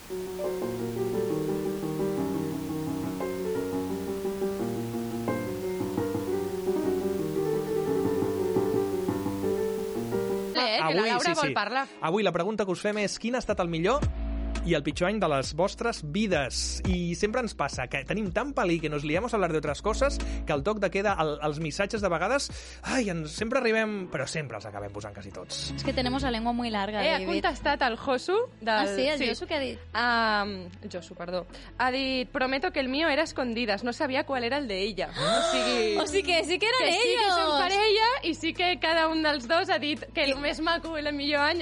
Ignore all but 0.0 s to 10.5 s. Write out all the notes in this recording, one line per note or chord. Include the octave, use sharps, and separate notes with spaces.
F#3
F#3
D5
F#3 C5
A#2 C5
A#2 A#4
F#3 G4
G3 A4
D#3
G3
G3
D#3
G3
F#2
D#3
F#2
D#3
F#2
F#2
F#3 C5
F#3
A4
F#2 A#4
F#2
G3
G3
G3
G3
A#2
A#2
A#2
A#2
G2 C5
F#3
F#3
G2
G2 A#4
G2
F#4
F#3 G4
F#3
G3 F#4
D#4
F#2 F#4
G3
D#3
D#3 G4
A4
G3 G4
D#3 A4
G4
F#2 A4
G4
G2 A4
G4
G2 A4
F#3 G4
A4
G2 G4
A4
G2 G4
F#3
G2
G2
G3 A4
G4
G3 A4
G3
A#2
G3 A#4
G3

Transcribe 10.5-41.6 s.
Dale, eh, que la Avui, Laura sí, vol sí. parlar. Avui la pregunta que us fem és quin ha estat el millor i el pitjor any de les vostres vides. I sempre ens passa que tenim tan pelí que nos liamos a hablar de otras cosas que el toc de queda, el, els missatges de vegades, ai, ens, sempre arribem, però sempre els acabem posant quasi tots. Es que tenemos la lengua muy larga, Eh, ha David. contestat el Josu del... Ah, sí, el Josu què ha dit? Um, Josu, perdó. Ha dit, prometo que el mío era escondidas, no sabía cuál era el de ella. O sigui, O sigui que sí que eren que sí que són parella i sí que cada un dels dos ha dit que el més maco i el millor any